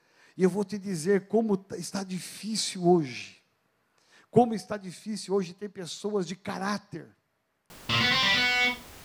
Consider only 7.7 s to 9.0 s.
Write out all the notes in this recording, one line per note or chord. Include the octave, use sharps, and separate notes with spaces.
A#2
B3
C4
G3
B3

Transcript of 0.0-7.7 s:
E eu vou te dizer como tá, está difícil hoje. Como está difícil hoje ter pessoas de caráter.